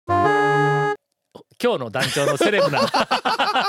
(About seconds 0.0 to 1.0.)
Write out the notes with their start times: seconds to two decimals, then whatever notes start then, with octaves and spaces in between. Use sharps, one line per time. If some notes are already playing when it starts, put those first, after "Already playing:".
0.08 G2 F4
0.24 D3 G#4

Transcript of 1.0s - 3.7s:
ー今日の団長のセレブな